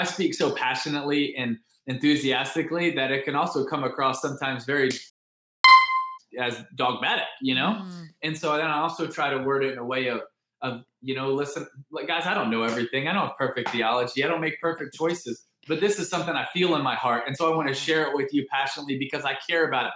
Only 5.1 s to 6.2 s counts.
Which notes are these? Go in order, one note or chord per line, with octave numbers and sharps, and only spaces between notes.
C6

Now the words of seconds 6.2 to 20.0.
as dogmatic, you know? Mm. And so then I also try to word it in a way of of, you know, listen, like guys, I don't know everything. I don't have perfect theology. I don't make perfect choices but this is something I feel in my heart. And so I want to share it with you passionately because I care about it